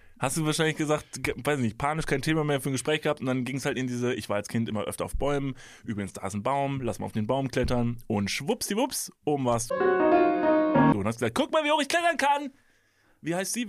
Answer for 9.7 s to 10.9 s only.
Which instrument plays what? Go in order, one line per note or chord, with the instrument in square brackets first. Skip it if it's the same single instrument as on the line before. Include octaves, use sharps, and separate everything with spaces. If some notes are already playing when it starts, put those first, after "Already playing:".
Already playing: [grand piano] F#3 [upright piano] C5 C#5
[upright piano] F#4
D#4
F4
D#4
[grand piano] D#3 A#3 [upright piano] C#4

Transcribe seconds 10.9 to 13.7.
du und hast gesagt, guck mal, wie hoch ich klettern kann. Wie heißt sie?